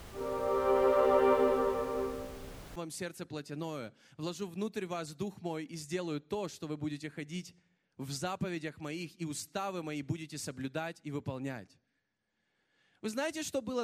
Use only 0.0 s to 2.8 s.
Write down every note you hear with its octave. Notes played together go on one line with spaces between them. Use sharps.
C4 G4 A#4 D5